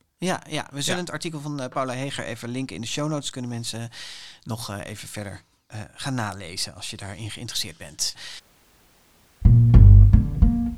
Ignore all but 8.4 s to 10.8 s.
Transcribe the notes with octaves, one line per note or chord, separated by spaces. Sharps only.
A#2
G1
D3
A#3